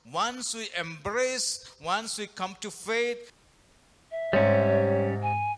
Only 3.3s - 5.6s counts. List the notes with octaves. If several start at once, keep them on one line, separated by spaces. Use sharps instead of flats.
E5
G#2 C3 G3 C#4 C#5
G#5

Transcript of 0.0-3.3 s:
once we embrace, once we come to faith